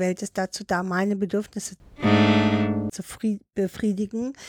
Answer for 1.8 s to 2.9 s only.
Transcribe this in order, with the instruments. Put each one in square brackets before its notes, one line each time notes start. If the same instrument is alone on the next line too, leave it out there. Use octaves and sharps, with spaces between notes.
[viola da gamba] G#2 A3 D4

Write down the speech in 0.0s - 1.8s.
Welt ist dazu da, meine Bedürfnisse